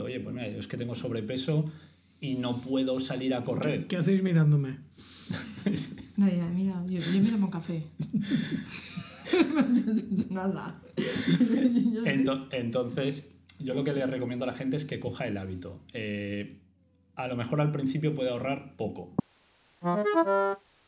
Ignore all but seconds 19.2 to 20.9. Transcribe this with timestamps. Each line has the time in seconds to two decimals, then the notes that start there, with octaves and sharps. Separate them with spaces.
19.84 F3
19.94 G#3
20.05 G#4
20.15 E4
20.25 G3